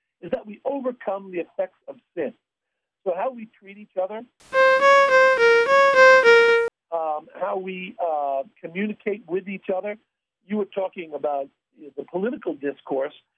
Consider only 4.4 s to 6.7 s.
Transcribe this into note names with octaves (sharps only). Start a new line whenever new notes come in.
C5
C#5
C5
A#4
C#5
C5
A#4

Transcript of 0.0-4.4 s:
is that we overcome the effects of sin. So how we treat each other,